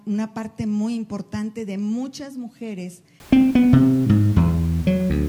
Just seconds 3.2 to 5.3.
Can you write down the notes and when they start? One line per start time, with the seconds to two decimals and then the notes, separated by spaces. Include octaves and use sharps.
3.32 C4
3.55 B3
3.73 C3
4.09 G#2
4.36 E2
4.87 F#3
5.10 D2